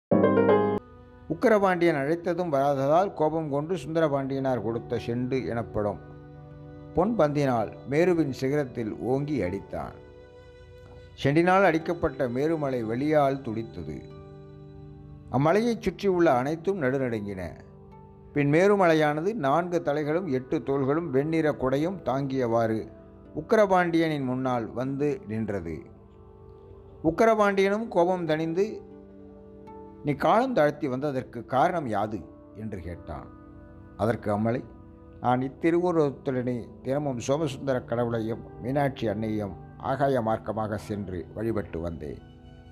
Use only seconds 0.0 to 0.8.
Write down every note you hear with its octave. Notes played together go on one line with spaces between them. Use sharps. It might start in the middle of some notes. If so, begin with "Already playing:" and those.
G#1 G#2 G3 C4 C#5
C5
A#4
G#4 C5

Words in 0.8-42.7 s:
உக்கிரபாண்டியன் அழைத்ததும் வராததால் கோபம் கொண்டு சுந்தரபாண்டியனார் கொடுத்த செண்டு எனப்படும் பொன் பந்தினால் மேருவின் சிகரத்தில் ஓங்கி அடித்தான். செண்டினால் அடிக்கப்பட்ட மேருமலை வெளியால் துடித்தது. அம்மலையைச் சுற்றியுள்ள அனைத்தும் நடுநடுங்கின. பின் மேருமலையானது நான்கு தலைகளும் எட்டு தோள்களும் வெண்ணிற கொடையும் தாங்கியவாறு உக்கிரபாண்டியனின் முன்னால் வந்து நின்றது. உக்கிரபாண்டியனும் கோபம் தணிந்து நீ காலம் தாழ்த்தி வந்ததற்கு காரணம் யாது? என்று கேட்டான். அதற்கு அம்மலை நான் இத்திருவுருவத்துடனே தினமும் சோமசுந்தர கடவுளையும் மீனாட்சி அன்னையும் ஆகாய மார்க்கமாக சென்று வழிபட்டு வந்தேன்.